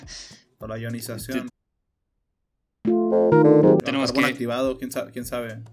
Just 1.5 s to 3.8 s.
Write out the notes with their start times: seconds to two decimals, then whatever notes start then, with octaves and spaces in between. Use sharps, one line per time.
2.85 A3 F4
3.12 F2
3.32 D#3 F4 A#4
3.44 D3
3.63 G#2 F#3 C4 G4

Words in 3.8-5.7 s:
tenemos que... activado, ¿quién sabe, quién sabe.